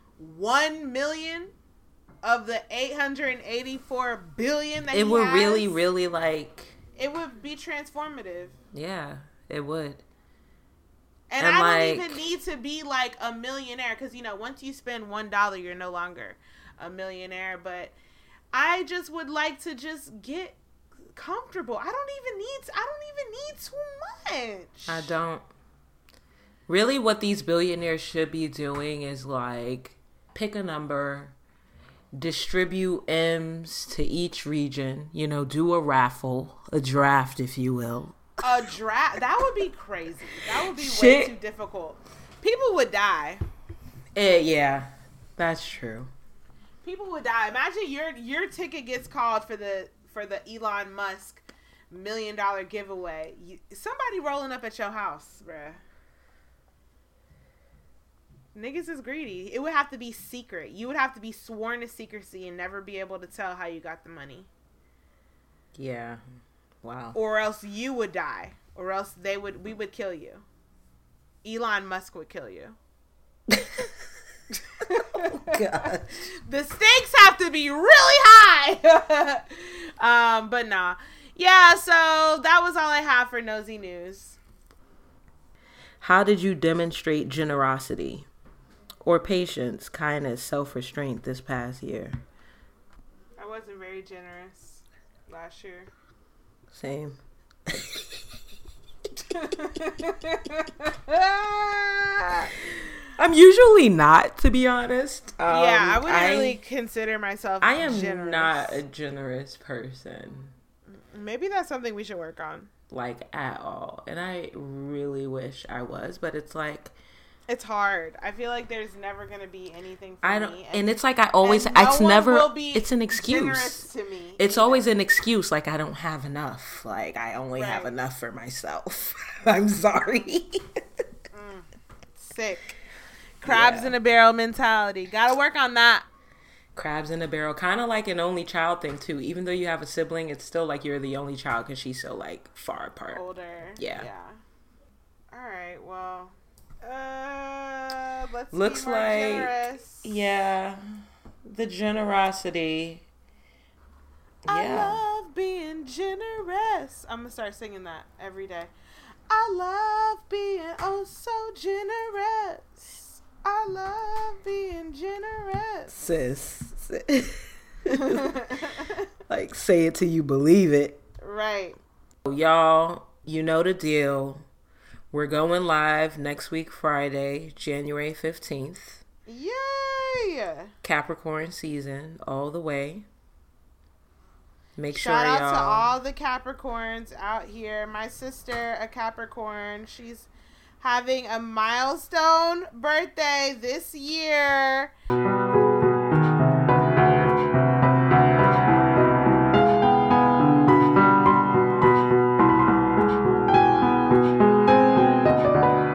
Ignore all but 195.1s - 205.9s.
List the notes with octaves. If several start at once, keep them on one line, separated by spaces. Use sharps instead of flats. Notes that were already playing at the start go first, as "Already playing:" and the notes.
Already playing: B2 B4
G3
B2 G#4
B2
D#3
C3
D2 B4
D2
D2
C3
C3 B4
D2
G3 B4
C2
B2 D#5
C2
G#3 F5
B3 G5
B3 G#5
D3
B2 B5
G3
G3 C6
B2
B2 B5
B2
C2 C6
B5
C6
C2
G#3
B2
G5
B2 G#5
B3
B2
G#3
C4 G#5
B2 G5
D2 D#5
D5
D2
B4